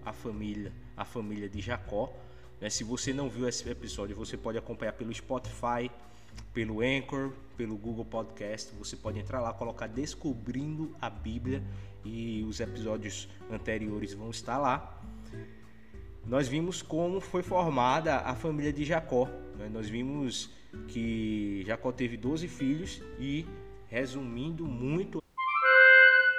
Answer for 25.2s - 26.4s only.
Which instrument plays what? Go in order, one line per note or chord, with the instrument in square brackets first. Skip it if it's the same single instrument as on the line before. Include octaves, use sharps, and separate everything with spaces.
[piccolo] C6
D6
E6
[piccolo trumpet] C5 [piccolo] F#6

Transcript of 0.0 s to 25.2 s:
a família, a família de Jacó. Né? Se você não viu esse episódio, você pode acompanhar pelo Spotify, pelo Anchor, pelo Google Podcast. Você pode entrar lá, colocar Descobrindo a Bíblia e os episódios anteriores vão estar lá. Nós vimos como foi formada a família de Jacó. Né? Nós vimos que Jacó teve 12 filhos e Resumindo muito